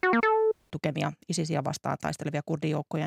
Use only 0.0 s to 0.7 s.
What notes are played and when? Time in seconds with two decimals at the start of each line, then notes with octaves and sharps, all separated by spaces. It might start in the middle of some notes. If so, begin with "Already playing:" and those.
0.03 F#4
0.13 A#3
0.23 A4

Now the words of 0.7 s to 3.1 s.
tukemia ISISiä vastaan taistelevia kurdijoukkoja,